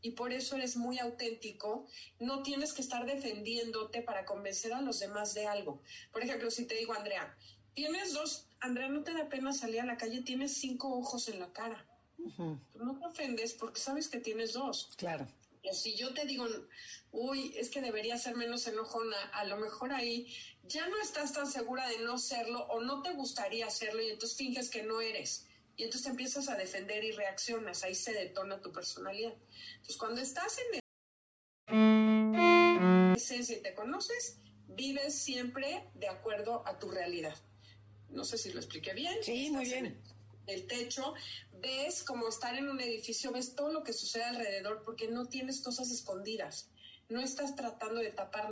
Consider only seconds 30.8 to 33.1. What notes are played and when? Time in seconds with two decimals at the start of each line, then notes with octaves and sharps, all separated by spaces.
31.71 A3
32.35 F4
32.79 F#3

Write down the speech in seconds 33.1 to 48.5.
esencia y te conoces, vives siempre de acuerdo a tu realidad. No sé si lo expliqué bien. Sí, muy bien el techo, ves como estar en un edificio, ves todo lo que sucede alrededor porque no tienes cosas escondidas no estás tratando de tapar